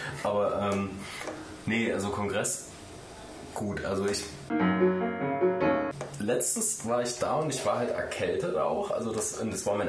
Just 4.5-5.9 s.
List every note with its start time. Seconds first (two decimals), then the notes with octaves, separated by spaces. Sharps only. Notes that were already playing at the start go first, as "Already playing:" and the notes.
Already playing: D#3 A#3
4.59 F#2
4.80 F#3
5.00 A#3
5.21 C#3
5.41 F#3
5.60 D#2 C#4